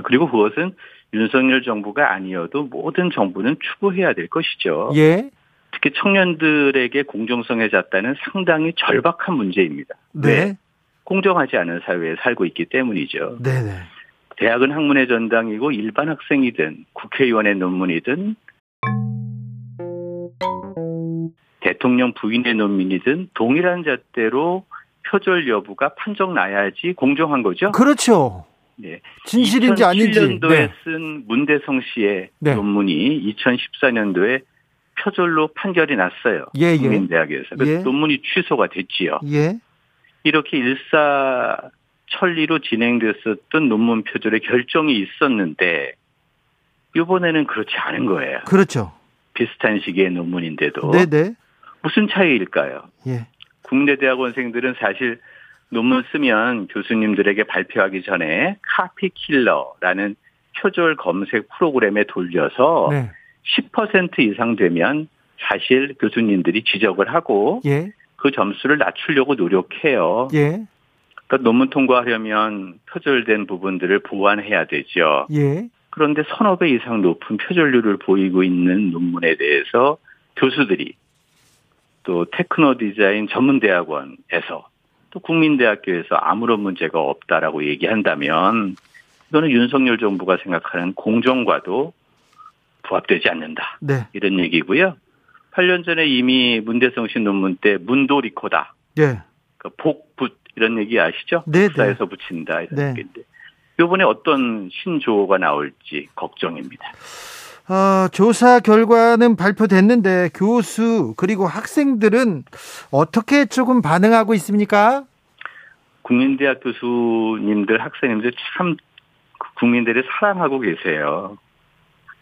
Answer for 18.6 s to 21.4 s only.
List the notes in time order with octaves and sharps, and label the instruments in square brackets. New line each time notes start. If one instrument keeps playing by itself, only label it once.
[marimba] B2 G#3
[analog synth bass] F3
[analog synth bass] F#2 [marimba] C#5 A#5 B5
[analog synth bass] G2
E3